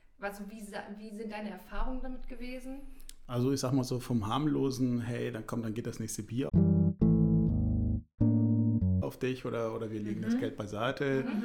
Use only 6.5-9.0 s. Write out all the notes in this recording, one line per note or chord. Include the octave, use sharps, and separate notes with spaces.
F#2 E3 G3
G#1 E3 A3
G#1 D#2
A2 A#3 D4
F#2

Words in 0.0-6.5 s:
Also wie, wie sind deine Erfahrungen damit gewesen? Also ich sag mal so vom harmlosen, hey, dann kommt, dann geht das nächste Bier